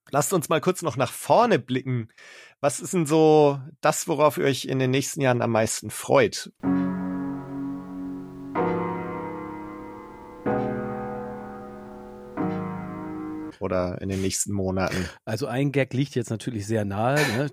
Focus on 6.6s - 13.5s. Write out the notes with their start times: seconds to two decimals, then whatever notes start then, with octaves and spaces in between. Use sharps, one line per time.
6.63 F#2 C#3 F#3 C#4
8.55 G#2 F3 B3 F#4 A#4
10.46 C#2 B2 G#3 B3
12.37 G#2 D#3 F#3